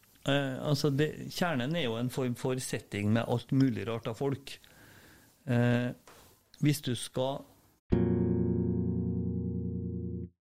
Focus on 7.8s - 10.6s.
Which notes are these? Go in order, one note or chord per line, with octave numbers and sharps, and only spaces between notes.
F2 A#2 F#3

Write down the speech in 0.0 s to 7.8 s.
Eh, altså det, kjernen er jo en form for setting med alt mulig rart av folk. Eh, hvis du skal